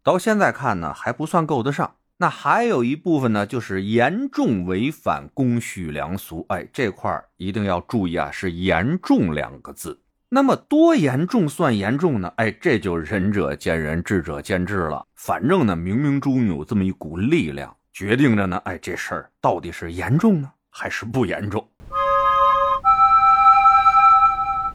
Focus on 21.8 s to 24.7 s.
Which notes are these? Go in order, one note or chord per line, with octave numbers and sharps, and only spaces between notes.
C#5 C6 D#6
G5 E6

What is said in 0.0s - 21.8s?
到现在看呢，还不算够得上。那还有一部分呢，就是严重违反公序良俗。哎，这块一定要注意啊，是“严重”两个字。那么多严重算严重呢？哎，这就仁者见仁，智者见智了。反正呢，冥冥中有这么一股力量，决定着呢。哎，这事儿到底是严重呢，还是不严重？